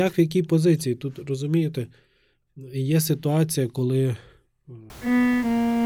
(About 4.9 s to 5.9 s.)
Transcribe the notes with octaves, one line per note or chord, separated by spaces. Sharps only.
B3
A#3